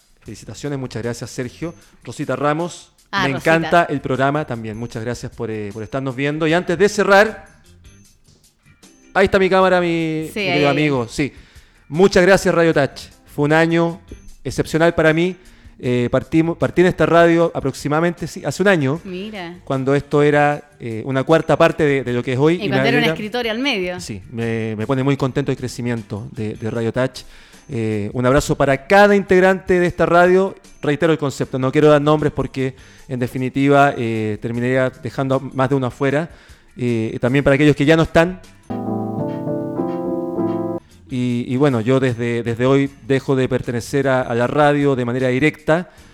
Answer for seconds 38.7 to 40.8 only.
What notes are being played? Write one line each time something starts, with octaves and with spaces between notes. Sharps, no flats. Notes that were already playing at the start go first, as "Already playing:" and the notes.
Already playing: A2 G3 B3
A2 G3 B3
C3 E3 A3 D4
C3 E3 A3 D4
F3 C4 E4
F3 C4 E4
A2 F3 C4 E4